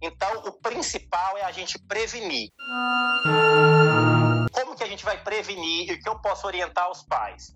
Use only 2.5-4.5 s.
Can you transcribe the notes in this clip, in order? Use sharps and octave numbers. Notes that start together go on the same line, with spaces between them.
B3 F6
D#3 A4
A#2 E3 D#4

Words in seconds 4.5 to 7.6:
Como que a gente vai prevenir e o que eu posso orientar aos pais?